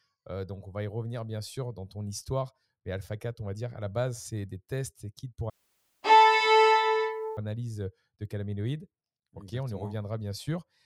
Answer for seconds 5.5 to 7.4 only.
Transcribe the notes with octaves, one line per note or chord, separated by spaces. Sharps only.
A4 B5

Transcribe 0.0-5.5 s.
Euh, donc, on va y revenir bien sûr dans ton histoire. Mais Alpha 4, on va dire, à la base, c'est des tests et kits pour